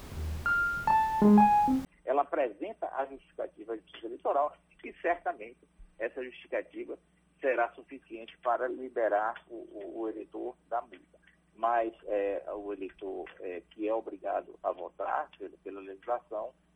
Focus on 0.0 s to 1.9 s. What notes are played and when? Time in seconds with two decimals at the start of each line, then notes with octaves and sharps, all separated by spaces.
0.12 D#2
0.46 F6
0.87 A5
1.22 G#3
1.38 G#5
1.68 C4